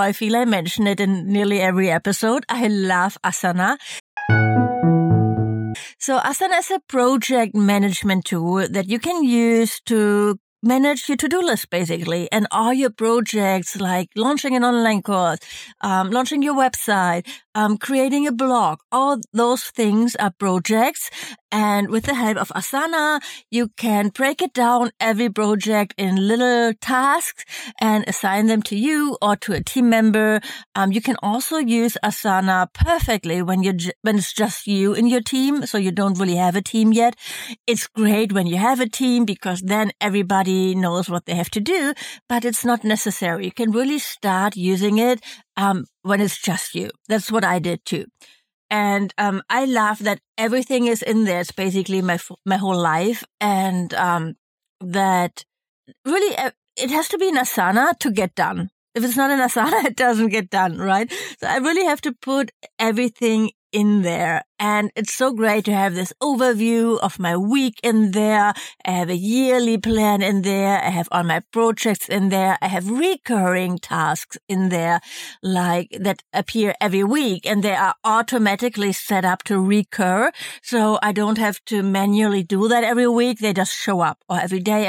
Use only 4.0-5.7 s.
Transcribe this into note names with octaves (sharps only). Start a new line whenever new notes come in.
G#5
A2 F#5
B3
E3
A2
A2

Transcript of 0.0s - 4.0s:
I feel I mention it in nearly every episode. I love Asana.